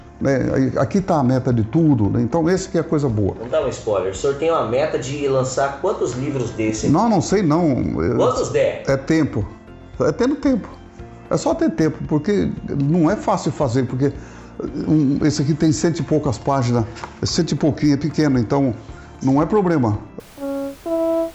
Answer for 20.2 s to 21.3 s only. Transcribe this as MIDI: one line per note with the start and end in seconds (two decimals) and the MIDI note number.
20.39 20.68 61
20.86 21.24 64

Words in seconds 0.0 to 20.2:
Né? Aqui está a meta de tudo, né? então esse que é a coisa boa. Vamos dar um spoiler. O senhor tem uma meta de lançar quantos livros desse? Não, não sei não. Quantos der? É tempo. É tendo tempo. É só ter tempo, porque não é fácil fazer, porque um, esse aqui tem cento e poucas páginas, é cento e pouquinho, é pequeno, então não é problema.